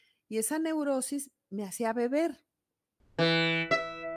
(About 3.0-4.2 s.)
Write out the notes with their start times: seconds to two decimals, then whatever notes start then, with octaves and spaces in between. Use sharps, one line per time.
3.19 E3
3.71 E5